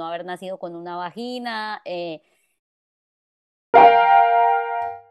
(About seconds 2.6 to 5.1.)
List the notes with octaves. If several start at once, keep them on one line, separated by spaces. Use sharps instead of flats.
A#4 F5 G5